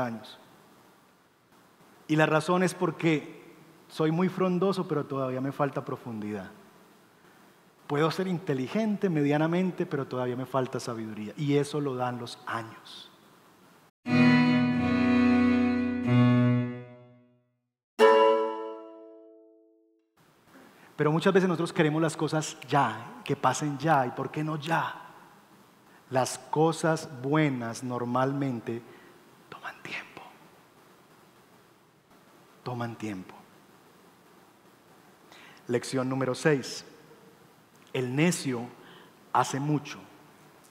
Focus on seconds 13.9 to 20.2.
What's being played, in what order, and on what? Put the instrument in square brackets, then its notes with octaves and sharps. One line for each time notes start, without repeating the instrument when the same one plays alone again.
[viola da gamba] A#2 D#3 B3
F#2 B3
B2
[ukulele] E4 A4 C#5 B5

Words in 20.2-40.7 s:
Pero muchas veces nosotros queremos las cosas ya, que pasen ya. ¿Y por qué no ya? Las cosas buenas normalmente toman tiempo. Toman tiempo. Lección número 6. El necio hace mucho